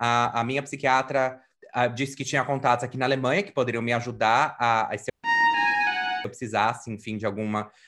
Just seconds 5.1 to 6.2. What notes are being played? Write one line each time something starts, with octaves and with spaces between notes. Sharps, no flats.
A#5
G#5
F#5